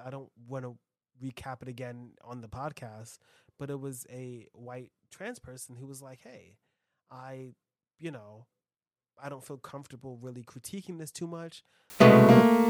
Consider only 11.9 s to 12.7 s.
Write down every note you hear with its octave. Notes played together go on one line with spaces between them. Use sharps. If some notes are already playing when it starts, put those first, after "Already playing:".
C2 B2 G#3 A3 B3
A#3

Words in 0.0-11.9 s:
I don't want to recap it again on the podcast, but it was a white trans person who was like, "Hey, I, you know, I don't feel comfortable really critiquing this too much,